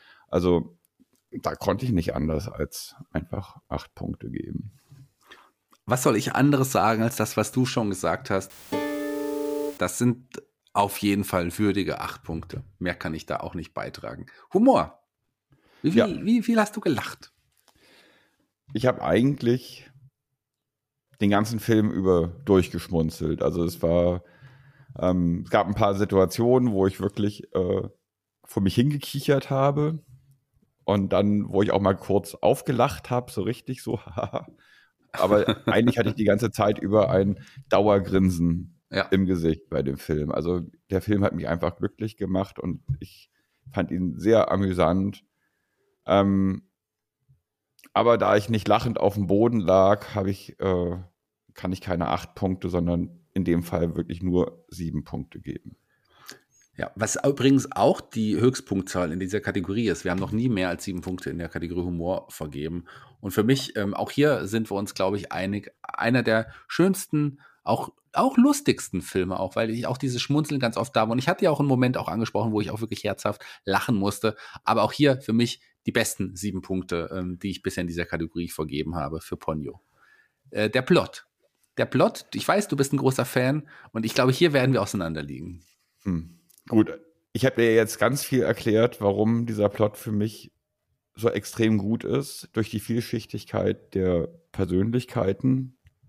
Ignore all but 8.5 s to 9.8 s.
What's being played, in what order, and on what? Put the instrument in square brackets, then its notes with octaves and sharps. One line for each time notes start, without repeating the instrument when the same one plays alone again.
[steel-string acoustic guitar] D4 G#4 A4 D5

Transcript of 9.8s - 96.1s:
Das sind auf jeden Fall würdige acht Punkte. Mehr kann ich da auch nicht beitragen. Humor. Wie viel, Ja. wie viel hast du gelacht? Ich habe eigentlich den ganzen Film über durchgeschmunzelt. Also es war, ähm, es gab ein paar Situationen, wo ich wirklich äh, vor mich hingekichert habe und dann, wo ich auch mal kurz aufgelacht habe, so richtig so. haha. Aber eigentlich hatte ich die ganze Zeit über ein Dauergrinsen Ja. im Gesicht bei dem Film. Also der Film hat mich einfach glücklich gemacht und ich fand ihn sehr amüsant. Ähm, aber da ich nicht lachend auf dem Boden lag, habe ich, äh, kann ich keine acht Punkte, sondern in dem Fall wirklich nur sieben Punkte geben. Ja, was übrigens auch die Höchstpunktzahl in dieser Kategorie ist. Wir haben noch nie mehr als sieben Punkte in der Kategorie Humor vergeben. Und für mich, ähm, auch hier sind wir uns, glaube ich, einig, einer der schönsten, auch, auch lustigsten Filme auch, weil ich auch dieses Schmunzeln ganz oft da war. Und ich hatte ja auch einen Moment auch angesprochen, wo ich auch wirklich herzhaft lachen musste. Aber auch hier für mich die besten sieben Punkte, ähm, die ich bisher in dieser Kategorie vergeben habe für Ponyo. Äh, der Plot. Der Plot, ich weiß, du bist ein großer Fan und ich glaube, hier werden wir auseinanderliegen. Hm. Gut, ich habe dir jetzt ganz viel erklärt, warum dieser Plot für mich so extrem gut ist, durch die Vielschichtigkeit der Persönlichkeiten,